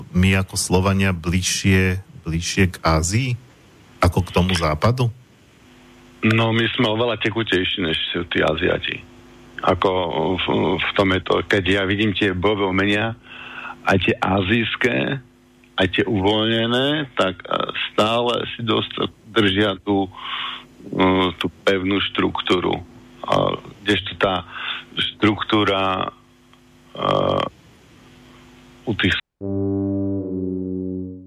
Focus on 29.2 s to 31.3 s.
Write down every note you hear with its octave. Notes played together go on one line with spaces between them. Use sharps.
G2
F#2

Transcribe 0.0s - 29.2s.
my ako Slovania, bližšie, bližšie k Ázii, ako k tomu západu? No my sme oveľa tekutejší než tí Aziati. Ako v, v tom je to, keď ja vidím tie bojové umenia, aj tie azijské, aj tie uvoľnené, tak stále si dosť držia tú, tú pevnú štruktúru. Kdežto tá štruktúra uh, u tých